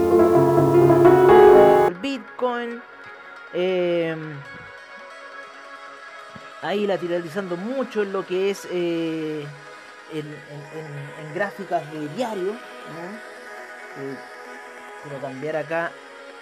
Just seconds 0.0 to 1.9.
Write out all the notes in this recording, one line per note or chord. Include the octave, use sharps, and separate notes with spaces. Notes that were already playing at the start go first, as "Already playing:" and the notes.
Already playing: F#2 A3 F4
A3 F4
E4
C#3 E4
C#3 E4
F4
C#3
E4
C#3 E4 F#4
A3 F#4 G#4
A1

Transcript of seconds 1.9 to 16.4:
El Bitcoin. Em, ahí lateralizando mucho en lo que es... Eh, en, gráficas de diario. Quiero cambiar acá